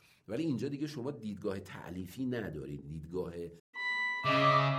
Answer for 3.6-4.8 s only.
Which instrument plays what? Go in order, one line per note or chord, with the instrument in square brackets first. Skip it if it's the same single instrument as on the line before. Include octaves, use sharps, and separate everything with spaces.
[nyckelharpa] B5
[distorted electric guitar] C#3 [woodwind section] D#5 D6 [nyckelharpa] E5